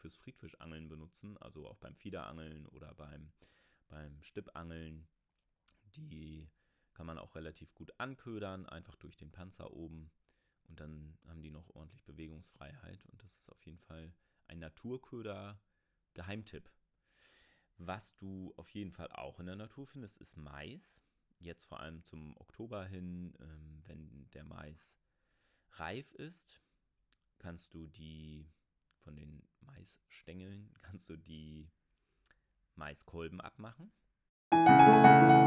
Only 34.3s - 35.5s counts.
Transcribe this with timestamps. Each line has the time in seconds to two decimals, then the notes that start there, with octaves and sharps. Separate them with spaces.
34.52 E3 G#5
34.66 C#3 F#5
34.79 G#5
34.86 A3
34.93 G#5
35.04 C#3 F#5
35.21 E3
35.29 F#5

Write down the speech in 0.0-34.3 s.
fürs Friedfischangeln benutzen, also auch beim Fiederangeln oder beim, beim Stippangeln. Die kann man auch relativ gut anködern, einfach durch den Panzer oben. Und dann haben die noch ordentlich Bewegungsfreiheit. Und das ist auf jeden Fall ein Naturköder-Geheimtipp. Was du auf jeden Fall auch in der Natur findest, ist Mais. Jetzt vor allem zum Oktober hin, ähm, wenn der Mais reif ist, kannst du die von den Maisstängeln kannst du die Maiskolben abmachen,